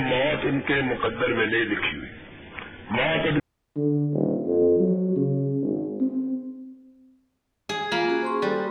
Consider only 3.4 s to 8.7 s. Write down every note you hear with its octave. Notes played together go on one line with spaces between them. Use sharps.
D3
D#1
F2
F#3
C#3
G#1
C4
G#4
A#3 F4 B5
C#4 F#4 G#4
C5 C6 C#6
G3 F#4 G4 A4